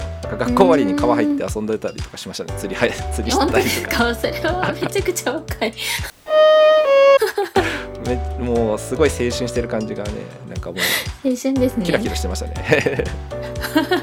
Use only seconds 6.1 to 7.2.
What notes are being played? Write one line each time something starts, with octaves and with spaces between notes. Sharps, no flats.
D#5
C#5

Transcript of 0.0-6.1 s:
か学校終わりに川入って遊んでたりとかしましたね。釣りは釣りしたりとか。それはめちゃくちゃ若い